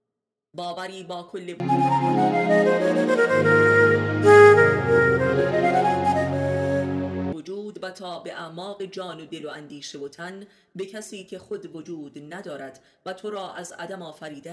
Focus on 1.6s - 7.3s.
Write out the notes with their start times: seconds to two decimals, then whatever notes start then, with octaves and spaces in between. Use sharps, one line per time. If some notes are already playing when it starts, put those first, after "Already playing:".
Already playing: C#3 F3 C4 F4
1.68 G#5
1.79 G#5
1.90 A#5
2.00 F3 G#3 D#4 G#4 G#5
2.16 F#5
2.32 F5
2.48 D#5
2.63 F3 A#3 D#4 F#4 C5
2.80 C#5
2.95 C#5
3.07 C5
3.17 A#4
3.28 G#2 D#3 A#3 F4 G#4 C5
3.44 A#4
3.91 G#2 D#3 A#3 D#4
4.23 G#4
4.55 F2 C3 F#3 A#4
4.88 A#4
5.19 C#3 F#3 C4 F4 G#4 C5
5.36 C#5
5.52 D#5
5.62 F5
5.73 F#5
5.83 F#2 C#3 F#3 G#5
6.05 G#5
6.15 D#5
6.31 C#5